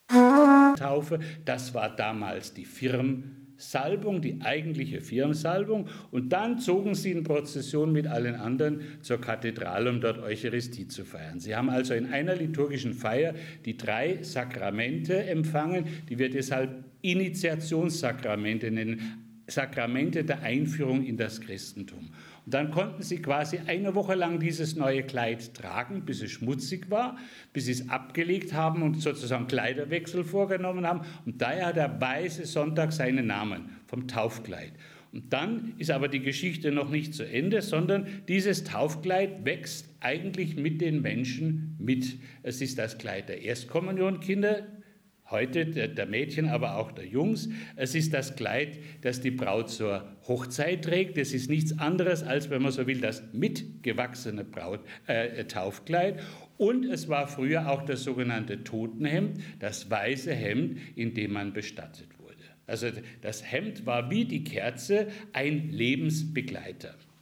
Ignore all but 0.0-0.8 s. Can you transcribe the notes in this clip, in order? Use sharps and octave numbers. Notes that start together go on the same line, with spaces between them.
B3
C#4
D4
C#4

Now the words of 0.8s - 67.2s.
Taufe. Das war damals die Firmsalbung, die eigentliche Firmsalbung. Und dann zogen sie in Prozession mit allen anderen zur Kathedrale, um dort Eucharistie zu feiern. Sie haben also in einer liturgischen Feier die drei Sakramente empfangen, die wir deshalb Initiationssakramente nennen. Sakramente der Einführung in das Christentum. Und dann konnten sie quasi eine Woche lang dieses neue Kleid tragen, bis es schmutzig war, bis sie es abgelegt haben und sozusagen Kleiderwechsel vorgenommen haben. Und daher hat der weiße Sonntag seinen Namen vom Taufkleid. Und dann ist aber die Geschichte noch nicht zu Ende, sondern dieses Taufkleid wächst eigentlich mit den Menschen mit. Es ist das Kleid der Erstkommunionkinder, heute der, der, Mädchen, aber auch der Jungs. Es ist das Kleid, das die Braut zur Hochzeit trägt. Es ist nichts anderes als, wenn man so will, das mitgewachsene Braut, äh, Taufkleid. Und es war früher auch das sogenannte Totenhemd, das weiße Hemd, in dem man bestattet wurde. Also das Hemd war wie die Kerze ein Lebensbegleiter.